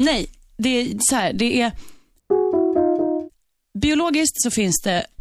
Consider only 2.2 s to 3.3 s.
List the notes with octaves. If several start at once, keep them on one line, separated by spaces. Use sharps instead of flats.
F#4 G#4
E4 F#4
D#4 F4
D#4 F4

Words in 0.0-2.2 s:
Nej, det är så här. Det är,